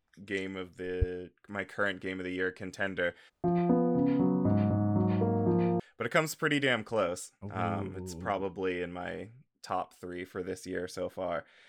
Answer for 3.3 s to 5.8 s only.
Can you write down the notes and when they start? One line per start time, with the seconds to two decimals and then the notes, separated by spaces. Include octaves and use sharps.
3.44 F3
3.69 B3
3.95 C#3
4.19 F#3
4.45 G#2
4.70 G#2
4.96 F#3
5.21 A#3
5.46 F3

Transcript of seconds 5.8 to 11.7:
but it comes pretty damn close um it's probably in my top three for this year so far